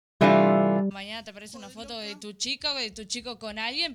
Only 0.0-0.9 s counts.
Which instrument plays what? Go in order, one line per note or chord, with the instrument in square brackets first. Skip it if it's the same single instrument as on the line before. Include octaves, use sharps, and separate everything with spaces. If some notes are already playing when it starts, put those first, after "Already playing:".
[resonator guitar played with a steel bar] C3 E3 A3 D4 F4 [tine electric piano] G3